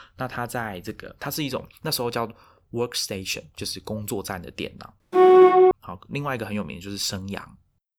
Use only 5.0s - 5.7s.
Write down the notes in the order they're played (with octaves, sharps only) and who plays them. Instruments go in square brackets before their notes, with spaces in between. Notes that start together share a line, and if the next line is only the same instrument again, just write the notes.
[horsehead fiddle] F#4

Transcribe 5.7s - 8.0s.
好，另外一个很有名的就是生阳。